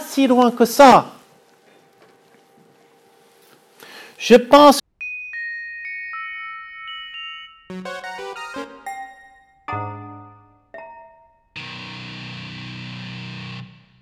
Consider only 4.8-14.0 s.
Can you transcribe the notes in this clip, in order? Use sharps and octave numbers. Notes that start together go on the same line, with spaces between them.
D#7
A#6
C#7
E6
F#7
F7
F#3
C5 C#5 F#5
F#5 A#5
G4 B4
A#5 D#6 F6
A#3 C#4 C5
G5 A#6
G#2 D4 F#5 A#5 D#6
E5 A#5
B1 D#3